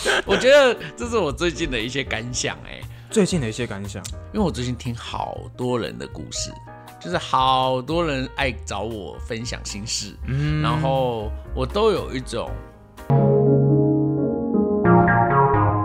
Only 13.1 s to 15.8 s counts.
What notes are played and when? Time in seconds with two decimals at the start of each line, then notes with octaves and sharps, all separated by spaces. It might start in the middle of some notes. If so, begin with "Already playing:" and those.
Already playing: C#3 A#3
13.18 G#3
13.23 A#3
13.46 C#4
13.69 D#4
14.18 C#4
14.23 A#3
14.54 G#3
14.84 A#2 F3
15.08 A#2
15.30 C#3
15.54 G#2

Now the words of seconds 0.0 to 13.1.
我觉得这是我最近的一些感想。哎，最近的一些感想，因为我最近听好多人的故事，就是好多人爱找我分享心事，嗯，然后我都有一种，